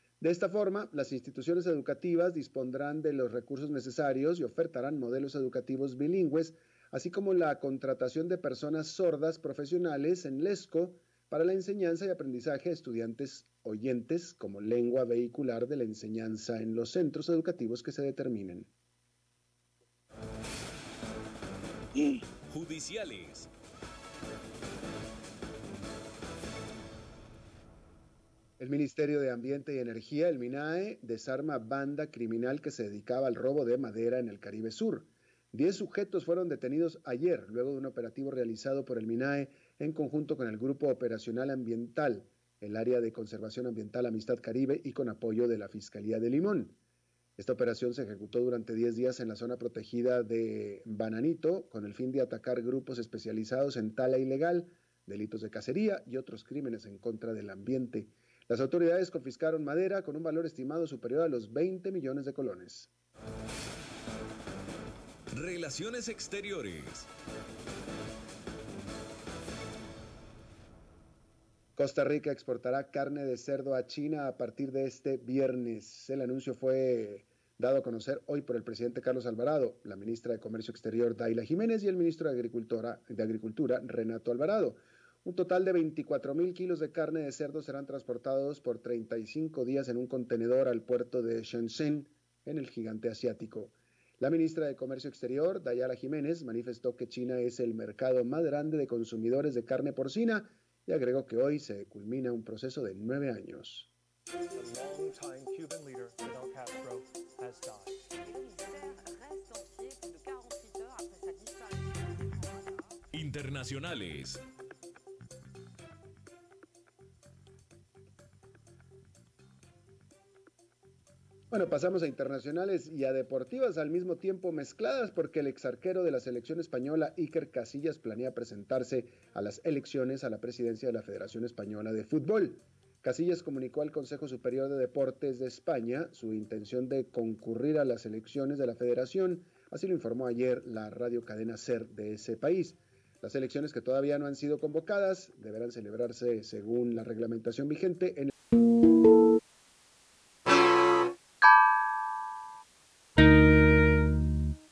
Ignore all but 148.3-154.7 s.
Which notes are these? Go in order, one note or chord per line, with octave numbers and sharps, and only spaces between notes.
A#3
E4
A4
B2 F#3 C#4 F4 A4 C#5 B5
A5 B5 D6 G6 G#6
D2 D#4 A#4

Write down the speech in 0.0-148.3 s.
De esta forma, las instituciones educativas dispondrán de los recursos necesarios y ofertarán modelos educativos bilingües, así como la contratación de personas sordas profesionales en LESCO para la enseñanza y aprendizaje de estudiantes oyentes como lengua vehicular de la enseñanza en los centros educativos que se determinen. Judiciales. El Ministerio de Ambiente y Energía, el MINAE, desarma banda criminal que se dedicaba al robo de madera en el Caribe Sur. Diez sujetos fueron detenidos ayer, luego de un operativo realizado por el MINAE en conjunto con el Grupo Operacional Ambiental, el Área de Conservación Ambiental Amistad Caribe y con apoyo de la Fiscalía de Limón. Esta operación se ejecutó durante 10 días en la zona protegida de Bananito con el fin de atacar grupos especializados en tala ilegal, delitos de cacería y otros crímenes en contra del ambiente. Las autoridades confiscaron madera con un valor estimado superior a los 20 millones de colones. Relaciones Exteriores. Costa Rica exportará carne de cerdo a China a partir de este viernes. El anuncio fue dado a conocer hoy por el presidente Carlos Alvarado, la ministra de Comercio Exterior Daila Jiménez y el ministro de Agricultura, Agricultura Renato Alvarado. Un total de 24 mil kilos de carne de cerdo serán transportados por 35 días en un contenedor al puerto de Shenzhen, en el gigante asiático. La ministra de Comercio Exterior, Dayala Jiménez, manifestó que China es el mercado más grande de consumidores de carne porcina y agregó que hoy se culmina un proceso de nueve años. Internacionales. Bueno, pasamos a internacionales y a deportivas al mismo tiempo mezcladas porque el exarquero de la selección española Iker Casillas planea presentarse a las elecciones a la presidencia de la Federación Española de Fútbol. Casillas comunicó al Consejo Superior de Deportes de España su intención de concurrir a las elecciones de la Federación, así lo informó ayer la radio cadena SER de ese país. Las elecciones que todavía no han sido convocadas deberán celebrarse según la reglamentación vigente en